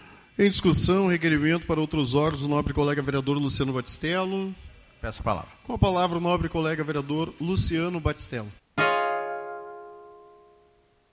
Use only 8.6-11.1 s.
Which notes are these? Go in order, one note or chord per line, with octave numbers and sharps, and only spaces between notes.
F4 G#4 C#5 D#5 F5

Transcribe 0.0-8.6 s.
Em discussão, requerimento para outros órgãos do nobre colega vereador Luciano Batistello. Peço a palavra. Com a palavra, o nobre colega vereador Luciano Batistello.